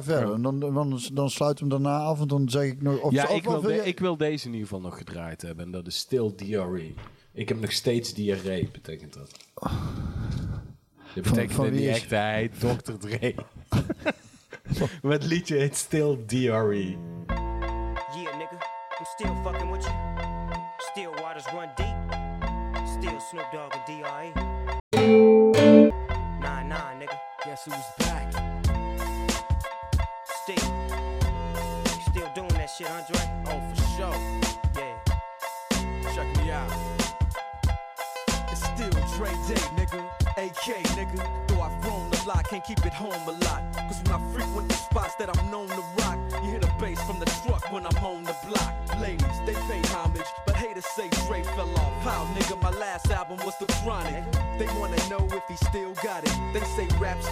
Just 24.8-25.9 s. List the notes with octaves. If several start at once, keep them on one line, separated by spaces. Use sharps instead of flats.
A3 C4
A3 C4 D4